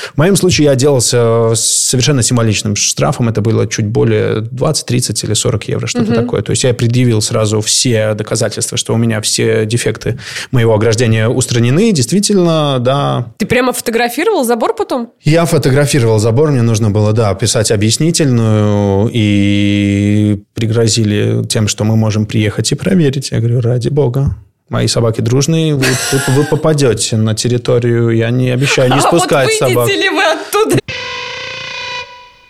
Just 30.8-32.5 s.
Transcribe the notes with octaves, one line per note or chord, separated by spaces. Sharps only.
B4 C5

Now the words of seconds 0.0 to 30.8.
В моем случае я отделался совершенно символичным штрафом. Это было чуть более 20, 30 или 40 евро, что-то угу. такое. То есть я предъявил сразу все доказательства, что у меня все дефекты моего ограждения устранены. Действительно, да. Ты прямо фотографировал забор потом? Я фотографировал забор. Мне нужно было, да, писать объяснительную. И пригрозили тем, что мы можем приехать и проверить. Я говорю, ради бога. Мои собаки дружные, вы, вы, вы попадете на территорию, я не обещаю не спускать а вот собак. ли вы оттуда?